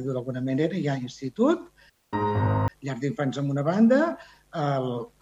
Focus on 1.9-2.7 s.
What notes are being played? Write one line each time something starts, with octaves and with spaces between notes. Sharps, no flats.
G#2 A#5
G#1